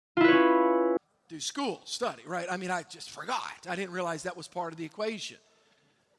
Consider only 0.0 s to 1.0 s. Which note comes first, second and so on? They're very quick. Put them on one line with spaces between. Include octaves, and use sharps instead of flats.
F4 E4 B4 C#5 C#4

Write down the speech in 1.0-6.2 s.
Do school, study, right? I mean, I just forgot. I didn't realize that was part of the equation.